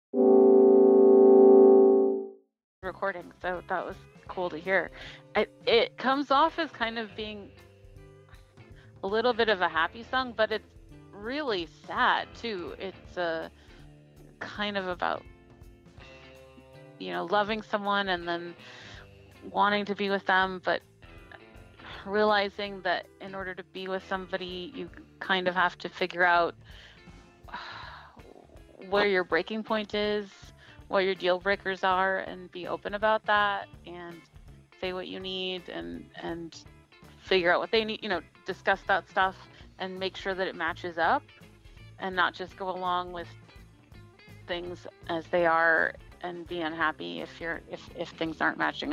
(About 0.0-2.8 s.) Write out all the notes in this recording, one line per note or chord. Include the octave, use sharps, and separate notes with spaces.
A3 B3 C#4 G4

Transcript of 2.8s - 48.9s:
recording. So that was cool to hear. It, it comes off as kind of being a little bit of a happy song, but it's really sad too. It's uh, kind of about you know, loving someone and then wanting to be with them, but realizing that in order to be with somebody, you kind of have to figure out where your breaking point is, what your deal breakers are, and be open about that. And say what you need and and figure out what they need you know discuss that stuff and make sure that it matches up and not just go along with things as they are and be unhappy if you're if if things aren't matching